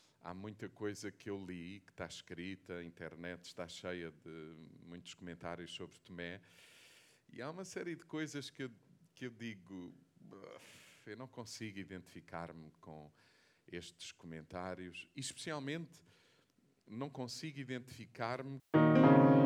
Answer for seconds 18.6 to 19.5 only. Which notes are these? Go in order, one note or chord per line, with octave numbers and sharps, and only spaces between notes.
A#2 D#3 F#3 D#4
C4
C#3 C#4